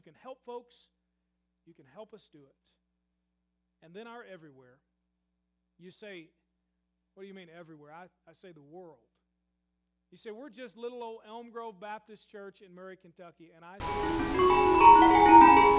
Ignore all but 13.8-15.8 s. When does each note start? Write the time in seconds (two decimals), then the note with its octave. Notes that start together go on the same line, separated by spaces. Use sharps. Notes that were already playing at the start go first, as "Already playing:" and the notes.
Already playing: G#5 B5
13.88 G#4
14.03 E4
14.19 C#4
14.34 F#4 C#6
14.50 G#4 G#5 B5
14.65 E4
14.75 B5
14.80 G#4 A#5 C#6
14.95 E4
15.02 F#5
15.11 G#4 G#5
15.26 E4 A#5
15.41 C#4 G#5 B5
15.57 G#4